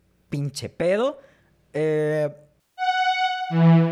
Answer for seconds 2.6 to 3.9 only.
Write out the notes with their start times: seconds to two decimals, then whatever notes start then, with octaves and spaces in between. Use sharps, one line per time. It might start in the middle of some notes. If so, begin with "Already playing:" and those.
2.76 F#5
3.49 E3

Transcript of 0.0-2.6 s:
pinche pedo, eh,